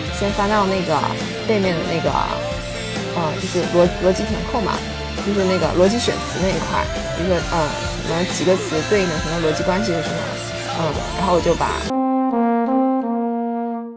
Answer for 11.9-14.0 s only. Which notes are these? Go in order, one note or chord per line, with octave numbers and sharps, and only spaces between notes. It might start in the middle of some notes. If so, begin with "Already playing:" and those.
Already playing: C4
A#3
C4
A#3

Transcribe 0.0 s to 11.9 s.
先翻到那个背面的那个嗯，就是逻逻辑填空嘛，就是那个逻辑选词那一块，比如说嗯，什么几个词对应的什么逻辑关系是什么，嗯，然后我就把